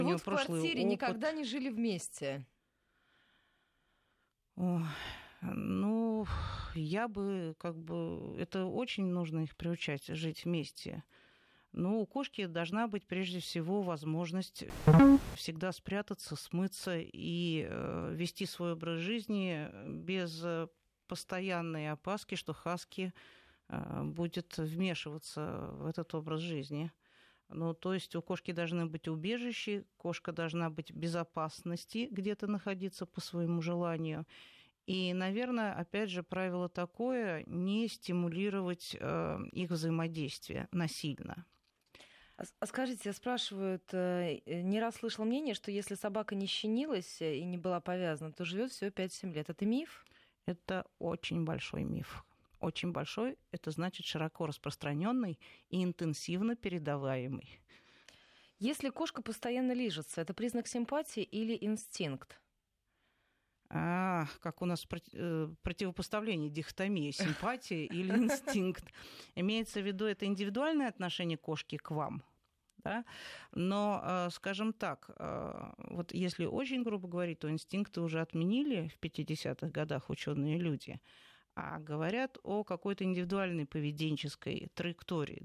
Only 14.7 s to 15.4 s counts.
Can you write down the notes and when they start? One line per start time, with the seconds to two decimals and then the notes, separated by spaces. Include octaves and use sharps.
14.87 D#3
14.93 E3
14.99 C#4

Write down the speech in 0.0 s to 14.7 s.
у него в квартире, опыт? никогда не жили вместе. Ой, ну, я бы, как бы, это очень нужно их приучать жить вместе. Но у кошки должна быть прежде всего возможность